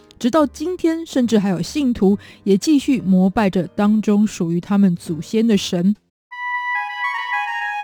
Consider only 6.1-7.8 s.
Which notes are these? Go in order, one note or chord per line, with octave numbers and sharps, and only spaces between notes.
B5
B5
G#5
B5
C#6
A#5
B5
G#5
A#5
G#5